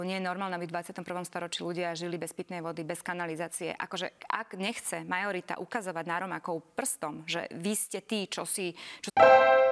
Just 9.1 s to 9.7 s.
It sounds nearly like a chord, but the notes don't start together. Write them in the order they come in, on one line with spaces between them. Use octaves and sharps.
G5 E5 C5